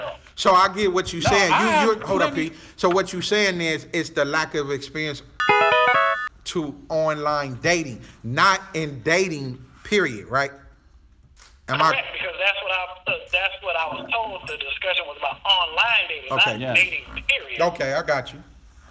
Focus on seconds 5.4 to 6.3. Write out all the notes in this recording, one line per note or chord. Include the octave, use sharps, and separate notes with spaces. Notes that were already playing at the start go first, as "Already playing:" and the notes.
Already playing: D#6 F#6 A6
G#4 B4
E5
B4 D#5
F#5
C#5 E5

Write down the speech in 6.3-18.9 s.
to online dating, not in dating. Period. Right? Am Correct, I? because that's what I uh, that's what I was told. The discussion was about online dating, Okay. not Yes. dating. Period. Okay, I got you.